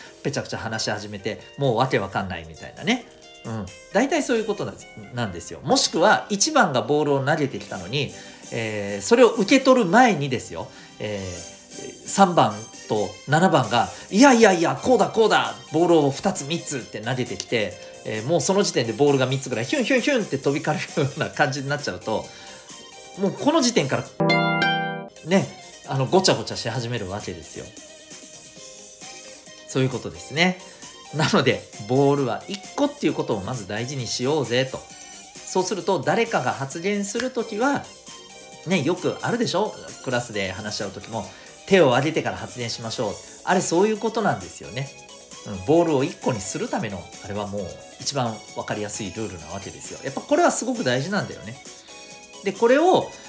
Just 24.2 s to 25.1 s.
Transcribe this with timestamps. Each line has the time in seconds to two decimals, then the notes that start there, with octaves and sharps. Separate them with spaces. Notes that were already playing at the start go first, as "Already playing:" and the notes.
Already playing: E3 G3 A#3
24.29 F5
24.62 G5